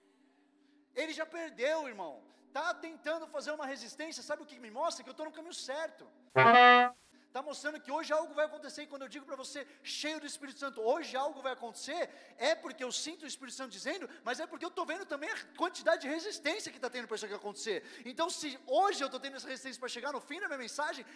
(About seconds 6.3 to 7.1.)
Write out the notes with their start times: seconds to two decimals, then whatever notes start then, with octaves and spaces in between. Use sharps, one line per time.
6.37 C3
6.44 A#3
6.52 B3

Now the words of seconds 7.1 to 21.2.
Está mostrando que hoje algo vai acontecer. E quando eu digo para você, cheio do Espírito Santo, hoje algo vai acontecer, é porque eu sinto o Espírito Santo dizendo, mas é porque eu estou vendo também a quantidade de resistência que está tendo para isso aqui acontecer. Então, se hoje eu estou tendo essa resistência para chegar no fim da minha mensagem,